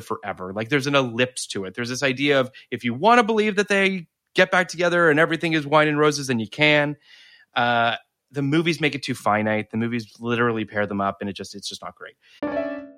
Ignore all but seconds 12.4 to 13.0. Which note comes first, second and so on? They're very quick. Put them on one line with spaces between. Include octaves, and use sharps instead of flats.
D4 C#4 D5 E5